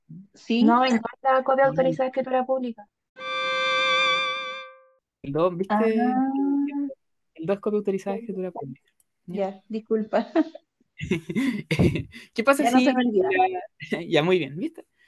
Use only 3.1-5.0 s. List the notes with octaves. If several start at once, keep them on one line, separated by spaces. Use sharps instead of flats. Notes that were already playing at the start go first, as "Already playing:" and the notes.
C5 D6